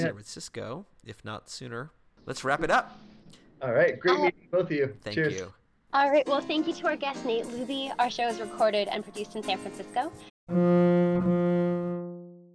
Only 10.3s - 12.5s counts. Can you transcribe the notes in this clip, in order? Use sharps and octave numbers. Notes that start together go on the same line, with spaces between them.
F3
F3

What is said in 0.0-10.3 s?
San Francisco, if not sooner. Let's wrap it up. All right, great uh, meeting both of you. Thank Cheers. you. All right. Well, thank you to our guest, Nate Luebbe. Our show is recorded and produced in San Francisco.